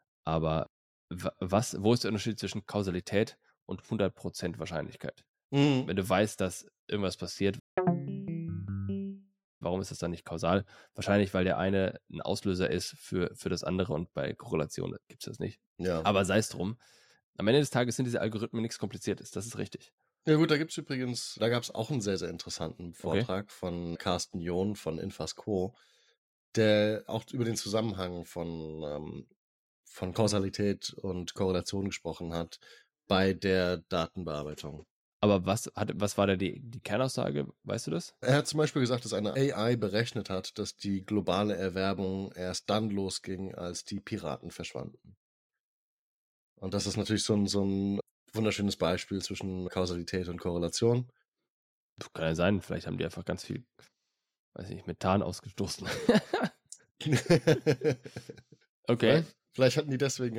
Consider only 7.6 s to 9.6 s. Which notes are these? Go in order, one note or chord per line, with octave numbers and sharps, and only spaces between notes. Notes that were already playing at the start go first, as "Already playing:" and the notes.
F#3
C#3 F3
G3
E3
G2
G2
G3